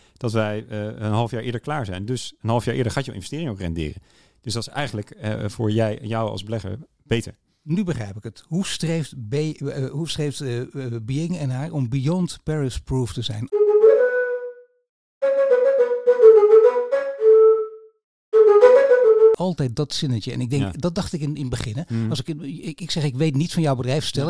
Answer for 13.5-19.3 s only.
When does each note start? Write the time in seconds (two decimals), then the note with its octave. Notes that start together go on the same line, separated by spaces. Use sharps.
13.52 G#4
13.66 G#4
13.81 A4
13.88 C#5
13.96 B4
15.22 C#5
15.37 C#5
15.50 B4
15.64 C#5
15.78 B4
16.06 B4
16.21 A4
16.35 G#4
16.50 A4
16.63 B4
16.92 C#5
17.19 A4
18.33 A4
18.47 G#4
18.61 B4
18.75 C#5
18.89 B4
19.03 A4
19.18 A4